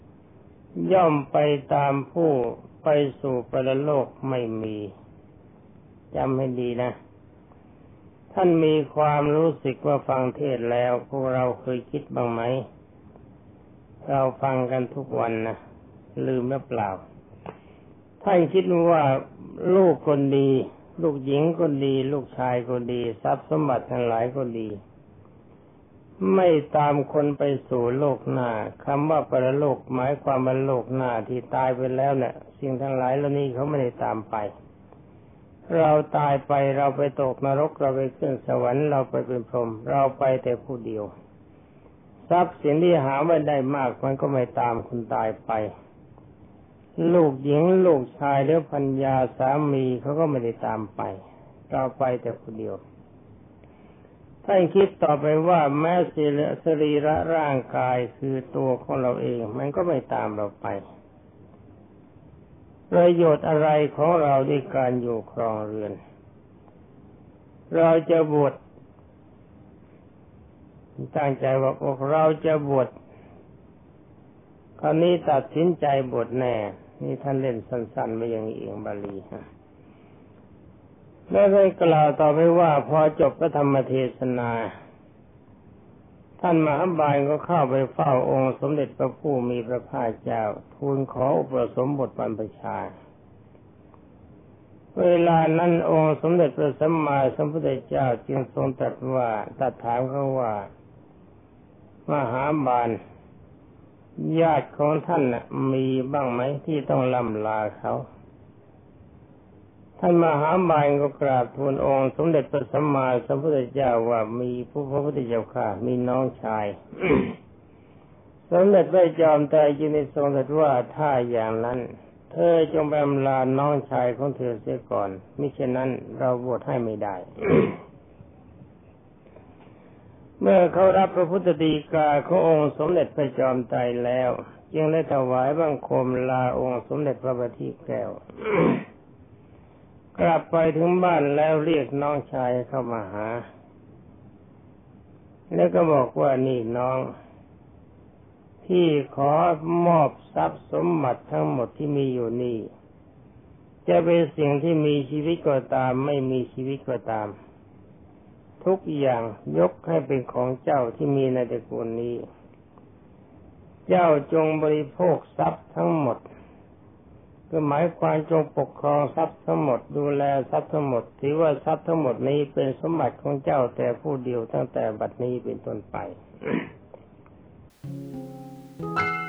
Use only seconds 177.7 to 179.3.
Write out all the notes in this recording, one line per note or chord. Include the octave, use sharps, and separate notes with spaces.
C#3 F3
C4
E3 G#4
F#5 E6 F#6 C7